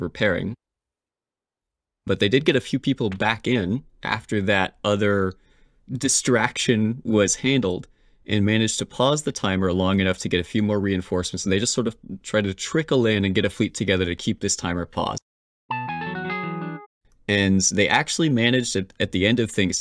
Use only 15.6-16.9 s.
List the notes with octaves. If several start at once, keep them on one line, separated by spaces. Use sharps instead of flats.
B2 A5
E2 G#5
A4
F#3
F#4
F#3 G#4
E3
D4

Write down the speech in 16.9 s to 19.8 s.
And they actually managed at, at the end of things